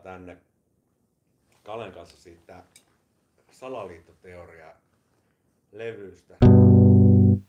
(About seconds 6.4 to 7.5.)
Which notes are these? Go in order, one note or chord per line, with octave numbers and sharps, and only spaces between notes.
G2 B2